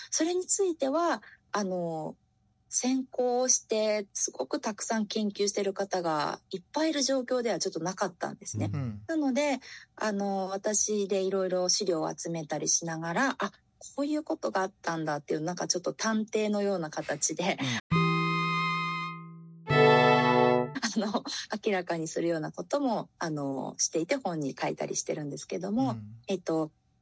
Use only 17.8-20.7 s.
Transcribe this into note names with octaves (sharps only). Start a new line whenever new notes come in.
E3 G4 C6 D#6
B2 D3 G4 A4 E5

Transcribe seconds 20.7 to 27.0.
うん、あの、明らかにするようなことも、あの、していて本に書いたりしてるんですけども、うん、えっと、